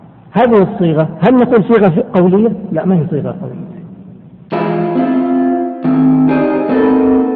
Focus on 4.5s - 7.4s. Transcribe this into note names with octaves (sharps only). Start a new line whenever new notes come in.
E3 F3 G#3 E4 F4
C4 E4 F4
D#3 C4 E4
D#4 G4 G#4 C5 D5 D#5
A#3 C4 D#4 F#4 A4 B4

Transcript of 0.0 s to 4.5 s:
هذه الصيغة هل نقول صيغة قولية؟ لا ما هي صيغة قولية.